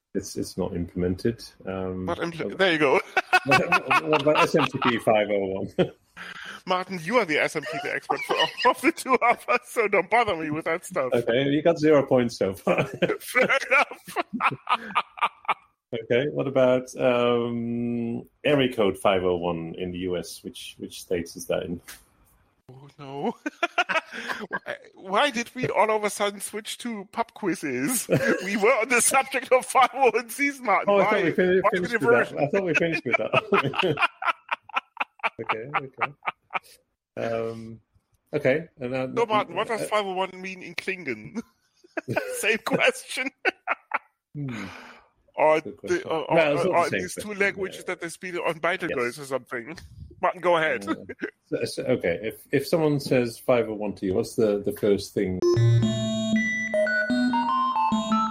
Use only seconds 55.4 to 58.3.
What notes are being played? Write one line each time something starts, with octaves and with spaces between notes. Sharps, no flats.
F4
A#2
A3
B6
D#5
F#6
B3
A#5
C6
A5
A3
E6